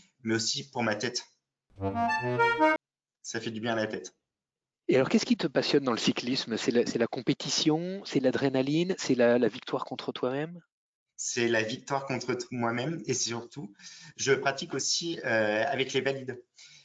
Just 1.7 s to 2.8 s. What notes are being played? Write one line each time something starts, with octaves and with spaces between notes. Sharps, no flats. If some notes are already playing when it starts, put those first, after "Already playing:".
G2
A#3
A5
B2
A#4
D#4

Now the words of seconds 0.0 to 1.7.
mais aussi pour ma tête.